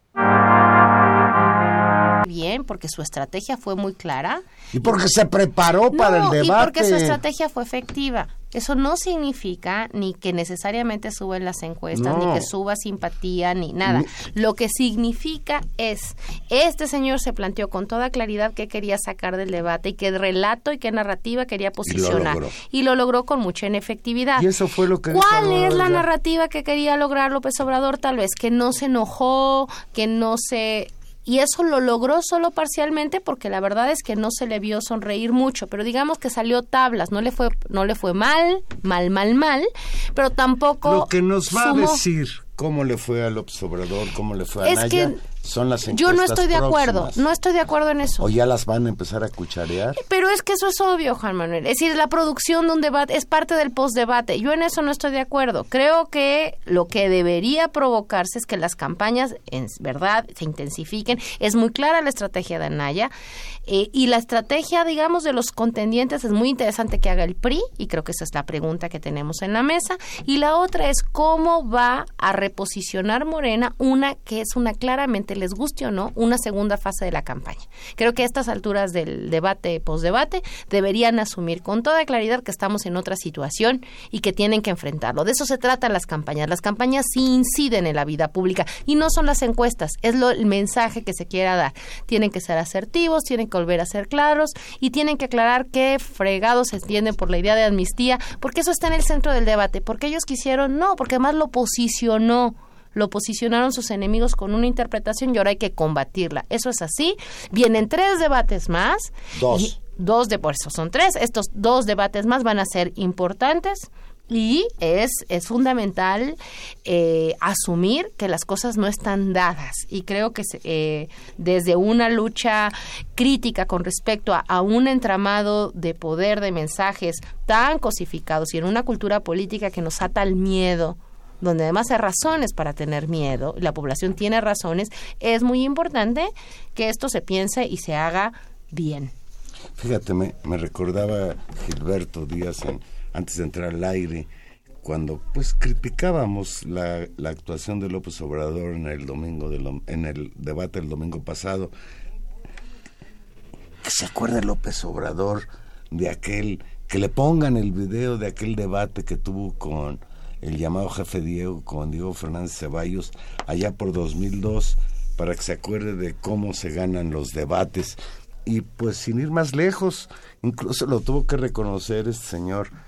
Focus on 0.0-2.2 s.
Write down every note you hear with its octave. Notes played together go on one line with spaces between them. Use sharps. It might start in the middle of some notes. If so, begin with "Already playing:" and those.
G#2 G3 A#3 G4
F4
G4
G#2 F3 G#3 G4
F4
D#4